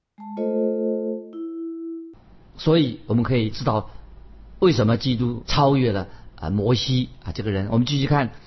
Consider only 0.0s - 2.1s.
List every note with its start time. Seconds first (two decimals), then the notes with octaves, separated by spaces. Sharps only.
0.18 G#3 A5
0.37 A3 F4 A4 C5 D#5
1.33 E4